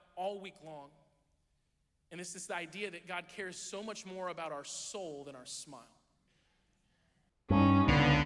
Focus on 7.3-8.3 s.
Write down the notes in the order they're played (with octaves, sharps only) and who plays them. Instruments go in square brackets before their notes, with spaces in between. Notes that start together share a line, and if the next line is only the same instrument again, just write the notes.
[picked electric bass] G2 [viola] C#4 D#4
[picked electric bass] C#2 [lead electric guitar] D3 [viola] B3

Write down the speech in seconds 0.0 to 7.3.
all week long. And it's this idea that God cares so much more about our soul than our smile.